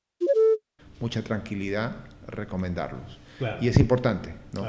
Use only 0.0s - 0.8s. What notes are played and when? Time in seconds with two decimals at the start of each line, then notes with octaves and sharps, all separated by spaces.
0.21 F4
0.28 C#5
0.35 A4